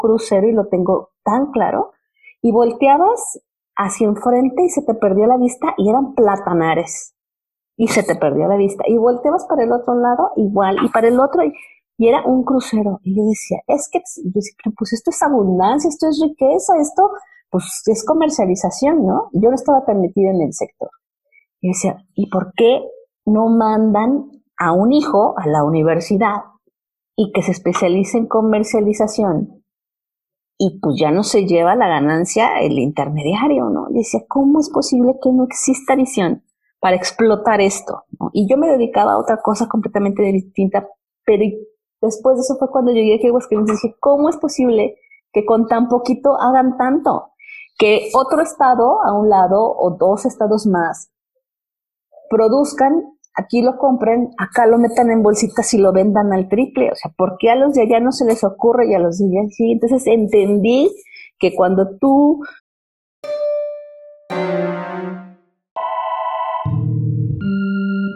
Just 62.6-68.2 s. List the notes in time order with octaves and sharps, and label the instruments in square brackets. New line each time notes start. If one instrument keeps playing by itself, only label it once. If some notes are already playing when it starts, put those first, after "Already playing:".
[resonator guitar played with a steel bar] D5
[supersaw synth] F3 F#3 [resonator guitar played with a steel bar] D4 G5
[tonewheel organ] E5 F#5 A5 B5 C6
G2 A#2 D3 D#3
G3 F6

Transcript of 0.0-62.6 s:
crucero y lo tengo tan claro, y volteabas hacia enfrente y se te perdía la vista y eran platanares, y se te perdía la vista, y volteabas para el otro lado igual, y para el otro, y, era un crucero, y yo decía, es que, pues esto es abundancia, esto es riqueza, esto pues es comercialización, ¿no? Yo no estaba tan metida en el sector. Y decía, ¿y por qué no mandan a un hijo a la universidad y que se especialice en comercialización y pues ya no se lleva la ganancia el intermediario, ¿no? Y decía, ¿cómo es posible que no exista visión para explotar esto? Y yo me dedicaba a otra cosa completamente distinta, pero después de eso fue cuando llegué aquí a Aguascalientes y dije, ¿cómo es posible que con tan poquito hagan tanto? Que otro estado a un lado o dos estados más produzcan aquí lo compren, acá lo metan en bolsitas y lo vendan al triple. O sea, ¿por qué a los de allá no se les ocurre y a los de allá sí? Entonces entendí que cuando tu